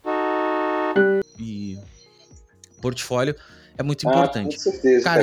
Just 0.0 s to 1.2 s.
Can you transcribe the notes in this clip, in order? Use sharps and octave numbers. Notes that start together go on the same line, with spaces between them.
D#4 F#4 A4
G3 F#6